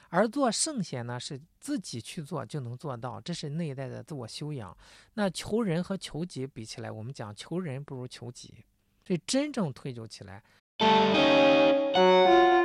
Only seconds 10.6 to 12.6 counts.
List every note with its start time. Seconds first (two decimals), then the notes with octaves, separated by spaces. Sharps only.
10.81 G3 A3 A4
11.14 C#4 D#4 G4
11.95 F#3 F#5
12.28 F4